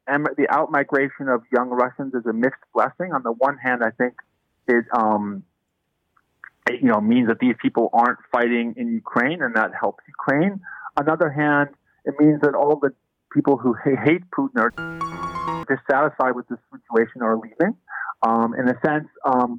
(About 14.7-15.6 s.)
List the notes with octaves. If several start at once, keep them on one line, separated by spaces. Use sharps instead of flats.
E3 F6
C#6
F2
C#6
C6
E3 A#5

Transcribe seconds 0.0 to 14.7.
the outmigration of young Russians is a mixed blessing. On the one hand, I think it, um, it you know means that these people aren't fighting in Ukraine, and that helps Ukraine. On the other hand, it means that all the people who hate Putin are